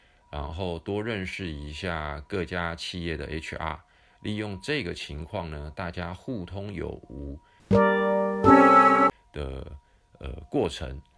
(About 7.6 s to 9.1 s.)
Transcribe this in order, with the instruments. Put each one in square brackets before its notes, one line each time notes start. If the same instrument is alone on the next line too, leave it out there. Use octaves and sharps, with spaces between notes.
[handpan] G3 A#4 D5
[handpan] C4 G4 A4 [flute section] C#4 E6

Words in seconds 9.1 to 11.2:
的呃过程